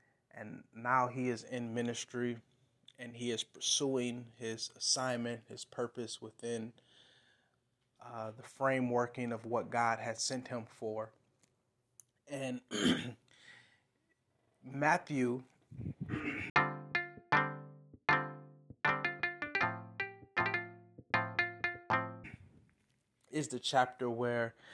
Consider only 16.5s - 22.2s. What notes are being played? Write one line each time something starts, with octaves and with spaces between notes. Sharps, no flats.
D3 G3 C4 F4
F4
D3 G3 C4 D4
D3 G3 C4 F4
D3 G3 C4 D4
F4
F4
D4
G4
A2 F3 C4 F4
G4
A2 F3 C4 F4
G4
F4
A2 F3 C4 F4
F4
F4
A2 F3 C4